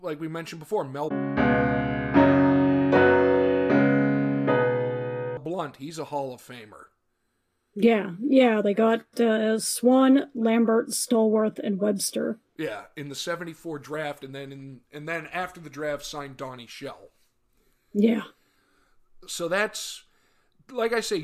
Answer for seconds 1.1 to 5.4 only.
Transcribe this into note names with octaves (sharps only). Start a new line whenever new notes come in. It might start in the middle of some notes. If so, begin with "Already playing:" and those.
Already playing: C#3 G#3 C#4 F#4
C#2 B2 G#3 B3
F#2 C#3 F#3 D#4 F#4
F#2 F#3 D#4 F#4 B4
C#3 G#3 B3
B2 B3 D#4 G#4 B4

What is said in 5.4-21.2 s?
Blount, he's a Hall of Famer. Yeah. Yeah. They got uh, Swann, Lambert, Stallworth, and Webster. Yeah, in the '74 draft, and then in, and then after the draft, signed Donnie Shell. Yeah. So that's, like I say,